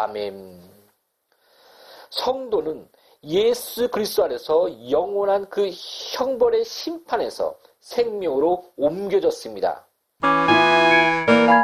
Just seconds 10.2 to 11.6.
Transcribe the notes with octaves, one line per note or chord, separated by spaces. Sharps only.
E3 C#4 D6
B3 E4 F4 G#5
G#6 C#7 D7
E3 A#3 A#4 D5
F5 G#5 B5 G#6